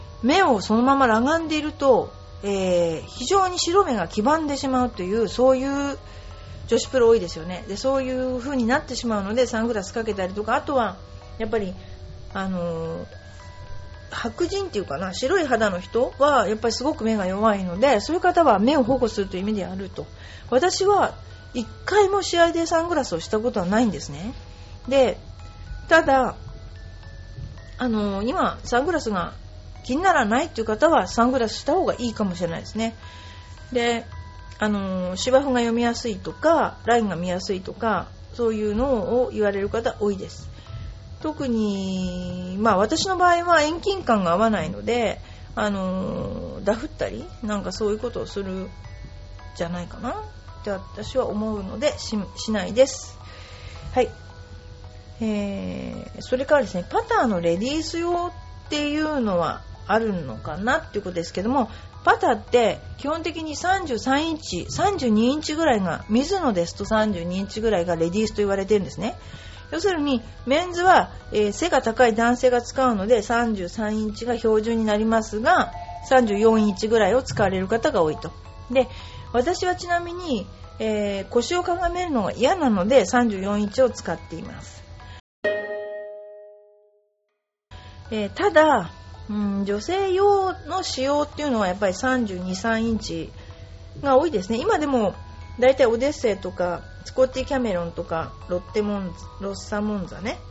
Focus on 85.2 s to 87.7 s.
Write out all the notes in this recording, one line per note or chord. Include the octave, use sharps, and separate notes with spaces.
G#4 D#5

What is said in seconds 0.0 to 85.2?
目をそのまま裸眼でいると、えー、非常に白目が黄ばんでしまうというそういう女子プロ多いですよね。でそういう風になってしまうのでサングラスかけたりとかあとはやっぱりあのー、白人っていうかな白い肌の人はやっぱりすごく目が弱いのでそういう方は目を保護するという意味であると。私は 1回も試合でサングラスをしたことはないんですね。でただあの今サングラスが気にならないっていう方はサングラスした方がいいかもしれないですね。であの芝生が読みやすいとかラインが見やすいとかそういうのを言われる方多いです。特にまあ私の場合は遠近感が合わないのであのダフったりなんかそういうことをするじゃないかな。って私は思うのでしないです。はい。えー、それからですね、パターのレディース用っていうのはあるのかなっていうことですけども、パターって基本的に33インチ、32インチぐらいが、水野ですと32インチぐらいがレディースと言われてるんですね。要するにメンズは、えー、背が高い男性が使うので33インチが標準になりますが 34インチぐらいを使われる方が多いと で私はちなみに、えー、腰をかがめるのが嫌なので34インチを使っています、